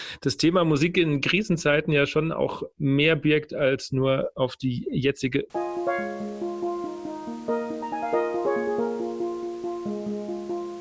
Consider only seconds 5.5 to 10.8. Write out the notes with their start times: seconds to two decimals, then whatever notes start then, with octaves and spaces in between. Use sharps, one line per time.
5.54 F4 D#5 G#5
5.77 F4
5.87 C#5 F5
5.98 G#3
6.20 G#3
6.42 F4
6.62 F4
6.84 D#4
7.05 D#4
7.27 A#3
7.48 A#3 A#4 D#5
7.70 D#4
7.82 A#5
7.92 D#4 G#5
8.03 F5
8.13 F4 A#4 D#5
8.34 F4
8.45 G#4 C#5
8.56 A#3
8.67 G#4
8.78 A#3 A#4
9.00 F4
9.20 F4
9.43 F4
9.64 F4
9.86 G#3
10.06 G#3
10.28 F4
10.49 F4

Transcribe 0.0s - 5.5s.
das Thema Musik in Krisenzeiten ja schon auch mehr birgt als nur auf die jetzige